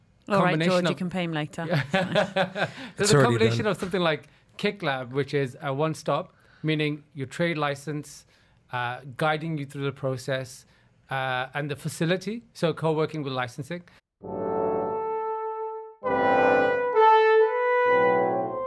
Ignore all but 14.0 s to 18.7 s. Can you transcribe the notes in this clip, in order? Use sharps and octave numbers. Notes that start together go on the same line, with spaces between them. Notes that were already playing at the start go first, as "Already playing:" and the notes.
A1 G2 D3 F#3 A3 A4
A1 G2 D3 G3 C4 B4
A4
B4
B1 A2 F#3 C4
C5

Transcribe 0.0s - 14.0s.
All right, combination George, you can pay him later. there's It's a combination done. of something like Kiklabb, which is a one stop, meaning your trade license, uh, guiding you through the process, uh, and the facility, so co working with licensing.